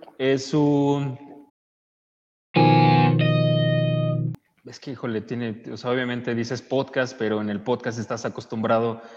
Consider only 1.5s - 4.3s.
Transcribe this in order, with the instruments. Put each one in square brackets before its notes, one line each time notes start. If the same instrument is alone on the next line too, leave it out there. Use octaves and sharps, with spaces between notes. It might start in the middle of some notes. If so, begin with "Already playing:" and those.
[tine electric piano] B2 D#3 F3 [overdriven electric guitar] B3 G#5
[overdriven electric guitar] D#5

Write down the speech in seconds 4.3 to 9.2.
Es que, híjole, tiene, o sea, obviamente dices podcast, pero en el podcast estás acostumbrado